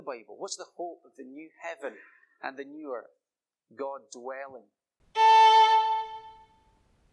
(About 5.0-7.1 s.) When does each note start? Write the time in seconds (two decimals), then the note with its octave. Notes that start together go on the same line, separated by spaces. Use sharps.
5.16 A4